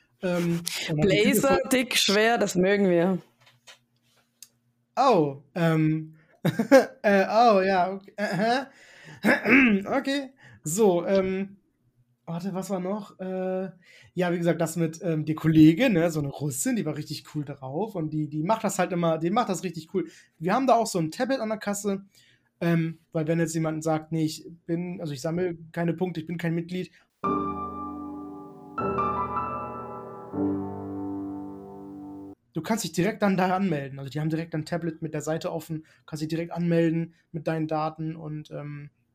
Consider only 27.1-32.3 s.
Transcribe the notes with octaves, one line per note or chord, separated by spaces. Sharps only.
E2 D3 G3 D6
E2 B2 G3 E6
D6
B5
E6
G2 D3 G3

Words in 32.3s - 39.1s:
du kannst dich direkt dann da anmelden. Also die haben direkt ein Tablet mit der Seite offen, kannst dich direkt anmelden mit deinen Daten und ähm,